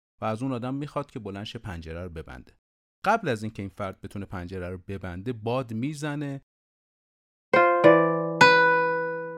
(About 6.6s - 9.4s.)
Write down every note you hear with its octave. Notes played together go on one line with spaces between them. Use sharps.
F4 C5
E3 D5
B4